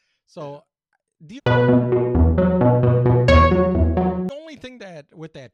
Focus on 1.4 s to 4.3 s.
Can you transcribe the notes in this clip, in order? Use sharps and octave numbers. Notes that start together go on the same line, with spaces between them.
B2 B4
B2
B2
E2
F#3
B2
B2
B2
E2 C#5
F#3
E2
F#3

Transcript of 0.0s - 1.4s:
So the